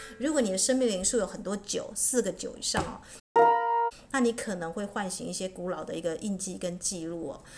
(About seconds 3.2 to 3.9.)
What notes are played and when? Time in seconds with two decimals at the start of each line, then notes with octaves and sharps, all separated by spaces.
3.36 A#4
3.39 F5
3.42 B5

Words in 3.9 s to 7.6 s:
那你可能会唤醒一些古老的一个印记跟记录哦，